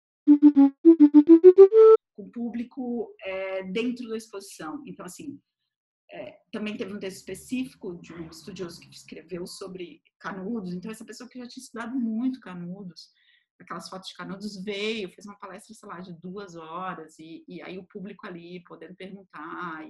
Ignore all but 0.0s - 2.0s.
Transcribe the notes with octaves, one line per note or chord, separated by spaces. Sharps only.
D4
D4
C#4
E4
D4
D4
E4
F#4
G4
A4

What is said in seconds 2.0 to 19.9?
com o público é, dentro da exposição. Então, assim, é, também teve um texto específico de um estudioso que escreveu sobre canudos. Então, essa pessoa que já tinha estudado muito canudos, aquelas fotos de canudos, veio, fez uma palestra, sei lá, de duas horas, e, e aí o público ali podendo perguntar.